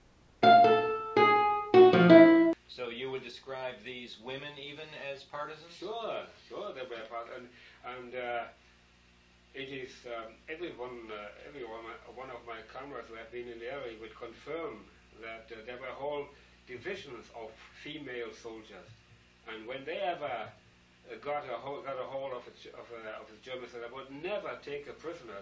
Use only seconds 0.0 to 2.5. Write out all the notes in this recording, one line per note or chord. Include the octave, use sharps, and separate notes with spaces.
F5
A4
G#4
F#4
F3
E4